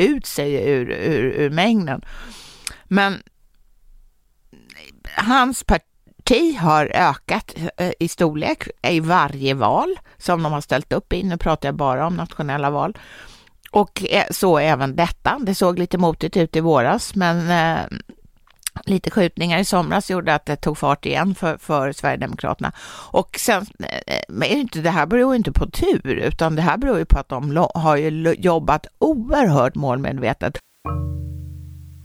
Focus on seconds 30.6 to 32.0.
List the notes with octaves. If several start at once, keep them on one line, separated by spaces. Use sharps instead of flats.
E2 C3 D#3